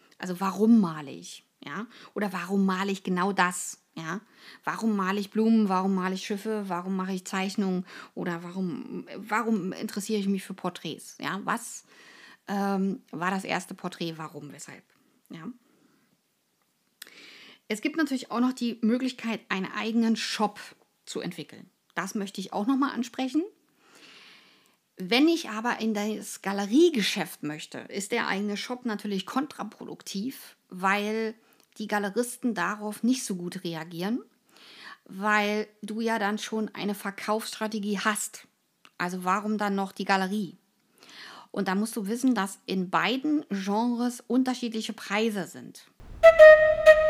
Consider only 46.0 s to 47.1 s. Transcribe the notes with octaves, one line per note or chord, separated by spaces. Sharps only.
E5
D#5
D#5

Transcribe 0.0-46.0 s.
Also warum male ich? Ja? Oder warum male ich genau das? Ja? Warum male ich Blumen? Warum male ich Schiffe? Warum mache ich Zeichnungen? Oder warum, warum interessiere ich mich für Porträts? Ja? Was ähm, war das erste Porträt? Warum? Weshalb? Ja? Es gibt natürlich auch noch die Möglichkeit, einen eigenen Shop zu entwickeln. Das möchte ich auch nochmal ansprechen. Wenn ich aber in das Galeriegeschäft möchte, ist der eigene Shop natürlich kontraproduktiv, weil die Galeristen darauf nicht so gut reagieren, weil du ja dann schon eine Verkaufsstrategie hast. Also warum dann noch die Galerie? Und da musst du wissen, dass in beiden Genres unterschiedliche Preise sind.